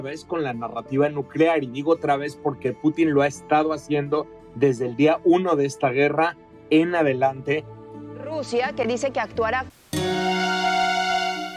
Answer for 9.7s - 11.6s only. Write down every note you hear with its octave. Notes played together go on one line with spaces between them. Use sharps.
F#3 D#4 F5 F#5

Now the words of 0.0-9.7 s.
vez con la narrativa nuclear. Y digo otra vez porque Putin lo ha estado haciendo desde el día uno de esta guerra en adelante Rusia, que dice que actuará